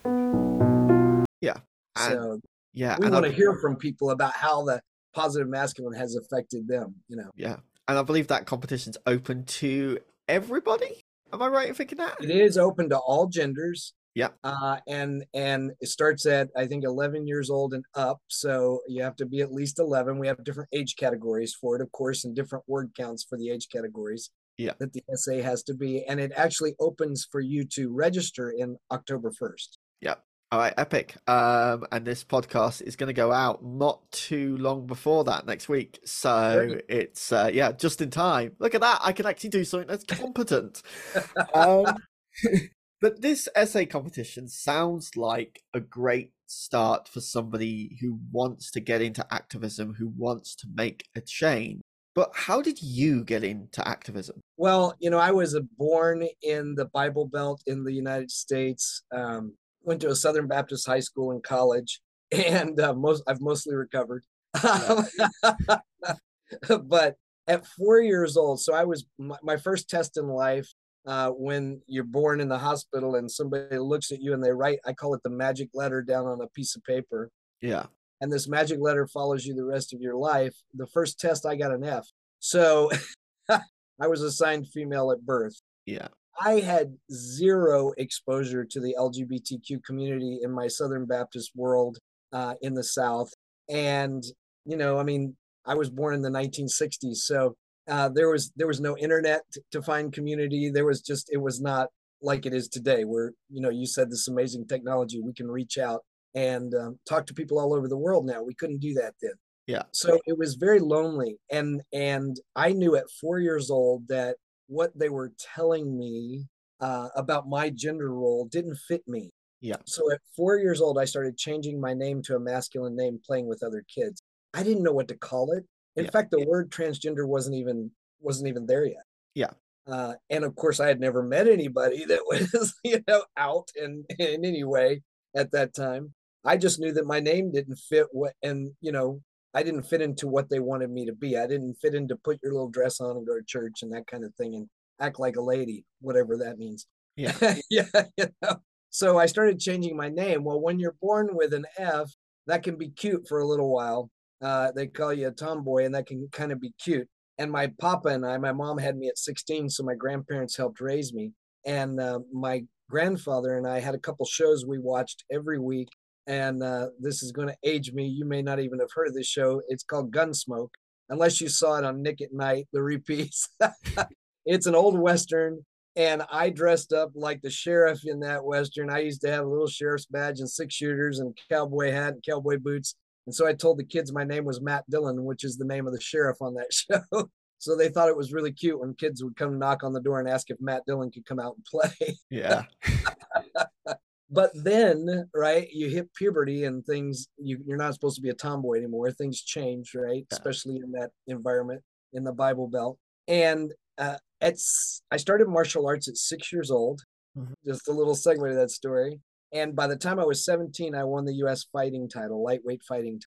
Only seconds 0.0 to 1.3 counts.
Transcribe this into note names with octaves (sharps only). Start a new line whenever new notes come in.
B3
B1
B2
F4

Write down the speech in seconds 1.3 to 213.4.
And- So Yeah. we want to hear from people about how the positive masculine has affected them, you know. Yeah. And I believe that competition's open to everybody. Am I right in thinking that? It is open to all genders. Yeah. Uh, and and it starts at I think 11 years old and up. So you have to be at least 11. We have different age categories for it, of course, and different word counts for the age categories. Yeah. That the essay has to be, and it actually opens for you to register in October 1st. All right, epic. Um, and this podcast is going to go out not too long before that next week. So it's, uh, yeah, just in time. Look at that. I can actually do something that's competent. um, but this essay competition sounds like a great start for somebody who wants to get into activism, who wants to make a change. But how did you get into activism? Well, you know, I was uh, born in the Bible Belt in the United States. Um, went to a Southern Baptist high school and college, and uh, most I've mostly recovered. but at four years old, so I was my, my first test in life. Uh, when you're born in the hospital and somebody looks at you and they write, I call it the magic letter down on a piece of paper Yeah. And this magic letter follows you the rest of your life. The first test, I got an F. So I was assigned female at birth. Yeah. I had zero exposure to the LGBTQ community in my Southern Baptist world uh, in the South. And, you know, I mean, I was born in the 1960s. So uh, there was there was no internet t- to find community. There was just it was not like it is today, where you know you said this amazing technology we can reach out and um, talk to people all over the world now. We couldn't do that then. Yeah. So it was very lonely, and and I knew at four years old that what they were telling me uh, about my gender role didn't fit me. Yeah. So at four years old, I started changing my name to a masculine name, playing with other kids. I didn't know what to call it. In Yeah. fact, the word transgender wasn't even wasn't even there yet. Yeah. Uh, and of course, I had never met anybody that was you know out in in any way at that time. I just knew that my name didn't fit what, and you know, I didn't fit into what they wanted me to be. I didn't fit into put your little dress on and go to church and that kind of thing and act like a lady, whatever that means. Yeah. yeah. You know? So I started changing my name. Well, when you're born with an F, that can be cute for a little while. Uh, they call you a tomboy, and that can kind of be cute. And my papa and I, my mom had me at 16, so my grandparents helped raise me. And uh, my grandfather and I had a couple shows we watched every week. And uh, this is going to age me. You may not even have heard of this show. It's called Gunsmoke, unless you saw it on Nick at Nite, the repeats. it's an old Western and I dressed up like the sheriff in that western. I used to have a little sheriff's badge and six shooters and cowboy hat and cowboy boots. And so I told the kids my name was Matt Dillon, which is the name of the sheriff on that show. so they thought it was really cute when kids would come knock on the door and ask if Matt Dillon could come out and play. Yeah. but then, right, you hit puberty and things, you, you're not supposed to be a tomboy anymore. Things change, right? Yeah. Especially in that environment in the Bible Belt. And uh, it's, I started martial arts at six years old. Mhm. Just a little segue to that story. And by the time I was 17, I won the U.S. fighting title, lightweight fighting